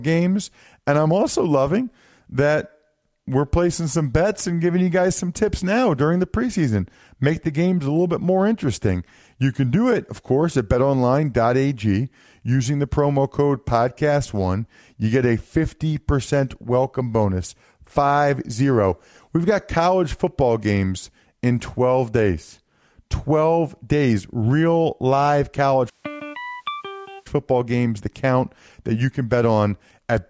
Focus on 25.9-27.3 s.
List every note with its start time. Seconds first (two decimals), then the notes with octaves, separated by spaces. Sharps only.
26.05 D4
26.21 D4
26.36 B5
26.67 D6
26.85 G4
27.07 G4